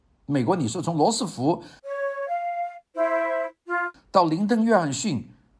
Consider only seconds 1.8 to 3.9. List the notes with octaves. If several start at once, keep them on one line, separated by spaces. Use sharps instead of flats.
C#5
F5
E4 C5
F4